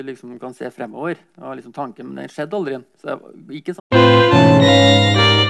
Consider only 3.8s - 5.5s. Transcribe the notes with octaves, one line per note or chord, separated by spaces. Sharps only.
A2 C4 F4 B4 C5
G#2 B2 E3 A3 C#4 A5
B4 F5 A#6
G4 A#4 D5